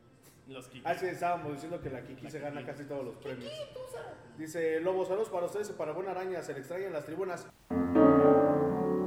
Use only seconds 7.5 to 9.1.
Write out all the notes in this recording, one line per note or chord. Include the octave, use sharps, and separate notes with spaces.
F2
D3 C#4 D#4
F2 C4 D4
D3
F#3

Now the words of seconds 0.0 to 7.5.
Los Kikis. Así estábamos diciendo que la Kiki La se gana Kiki. casi todos los premios. Dice Lobo, saludos para ustedes y para Buena Araña, se le extrañan las tribunas.